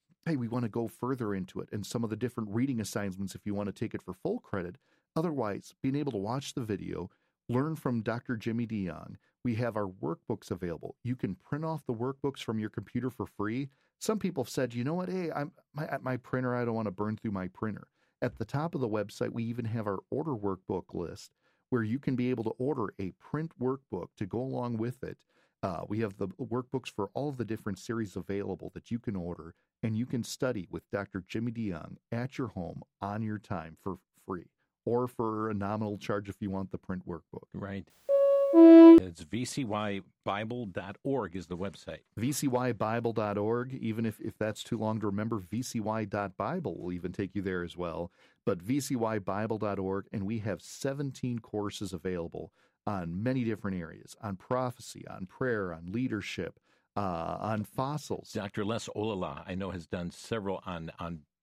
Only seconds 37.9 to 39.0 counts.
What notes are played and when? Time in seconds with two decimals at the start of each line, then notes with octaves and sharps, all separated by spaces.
38.09 C#5
38.54 E4